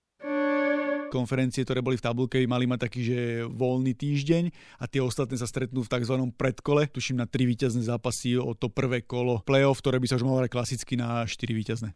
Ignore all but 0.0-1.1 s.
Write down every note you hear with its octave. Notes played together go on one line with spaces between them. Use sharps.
D4 C#5